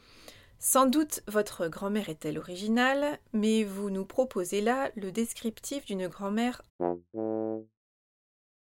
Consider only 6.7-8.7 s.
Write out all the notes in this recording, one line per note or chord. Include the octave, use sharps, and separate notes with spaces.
F2
A2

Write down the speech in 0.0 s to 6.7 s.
Sans doute votre grand-mère est-elle originale, mais vous nous proposez là le descriptif d'une grand-mère